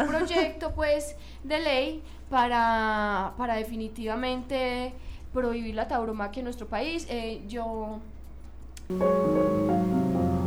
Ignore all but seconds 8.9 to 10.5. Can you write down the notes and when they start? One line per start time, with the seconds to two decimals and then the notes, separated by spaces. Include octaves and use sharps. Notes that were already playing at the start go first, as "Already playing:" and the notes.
Already playing: F#3
9.01 G#3 C#5
9.24 D#3
9.35 C#5
9.46 G#2
9.69 F#3 F5
9.91 C3
10.14 F2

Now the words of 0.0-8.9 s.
un proyecto pues de ley para, para definitivamente prohibir la tauromaquia en nuestro país. Eh, yo